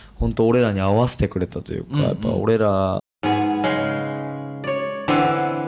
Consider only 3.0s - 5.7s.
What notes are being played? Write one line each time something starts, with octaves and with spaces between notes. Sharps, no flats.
G#2 B3 G#4
C#3 G#3
C#5 D5
D3 E3 B3 C4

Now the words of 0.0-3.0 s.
本当俺らに合わせてくれたというか、やっぱ俺ら